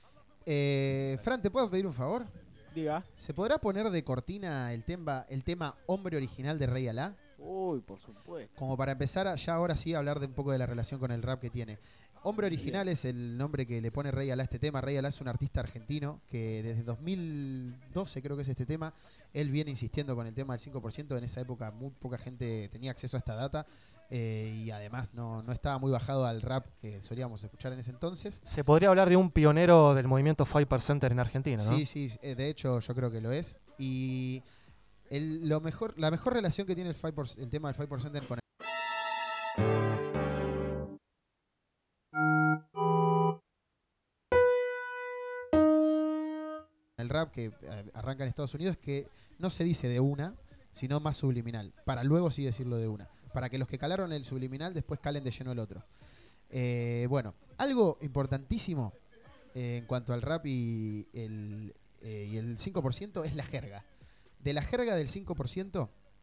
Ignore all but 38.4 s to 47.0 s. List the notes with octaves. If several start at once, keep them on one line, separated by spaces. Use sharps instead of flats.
E5 A5 A#5
A2 D3 G4
D2 G3 C#4
D#3 D#4 F#5 F6
E3 G4 G#4 G5 B5
B4
D#4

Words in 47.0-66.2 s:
el rap que eh, arranca en Estados Unidos es que no se dice de una, sino más subliminal, para luego sí decirlo de una, para que los que calaron el subliminal después calen de lleno el otro. Eh, bueno, algo importantísimo eh, en cuanto al rap y el, eh, y el 5% es la jerga. De la jerga del 5%,